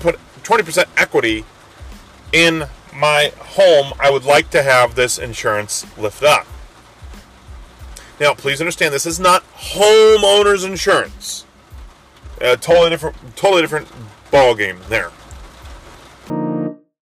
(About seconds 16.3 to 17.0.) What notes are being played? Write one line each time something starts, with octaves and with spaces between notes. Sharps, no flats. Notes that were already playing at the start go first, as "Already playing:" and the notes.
Already playing: D3 F3 A#3 D#4